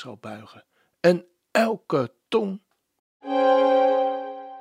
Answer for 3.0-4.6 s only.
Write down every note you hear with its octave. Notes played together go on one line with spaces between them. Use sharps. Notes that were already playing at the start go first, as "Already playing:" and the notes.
C#4 G#4 C5 G5